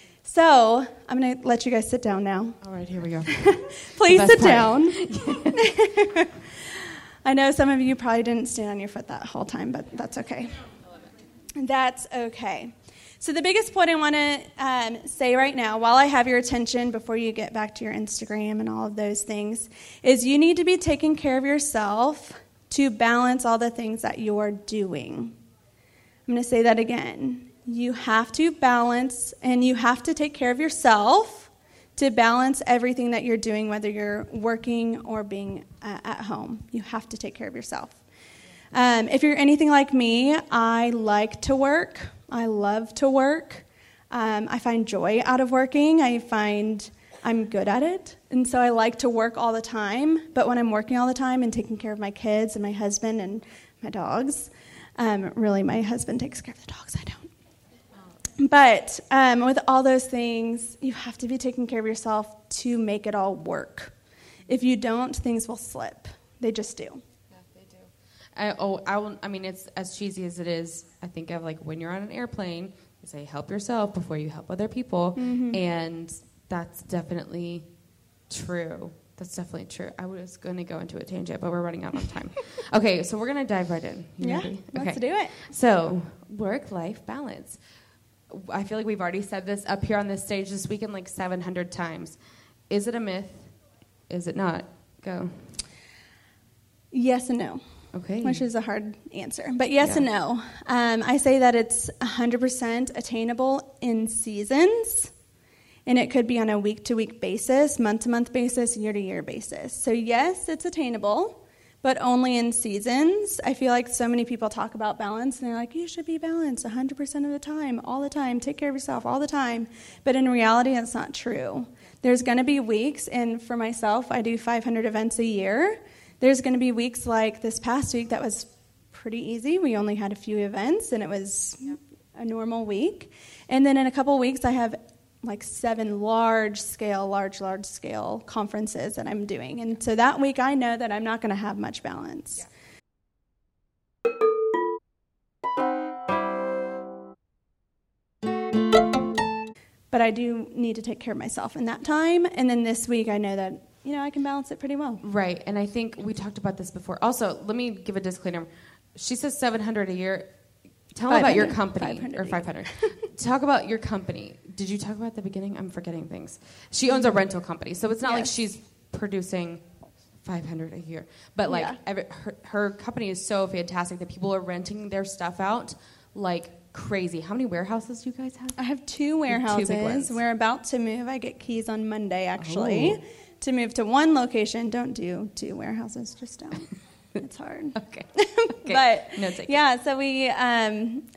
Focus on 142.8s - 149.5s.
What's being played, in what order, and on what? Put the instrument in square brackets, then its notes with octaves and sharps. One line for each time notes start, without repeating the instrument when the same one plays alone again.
[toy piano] A#4
A4
F4
[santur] B5
[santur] C4 F#5 [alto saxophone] D#4
[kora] G3 E4 [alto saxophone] C5
[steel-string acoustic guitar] A3 F#4
A3 F4
[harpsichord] A4 E5 F5
C4
[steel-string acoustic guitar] A5 [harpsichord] A#5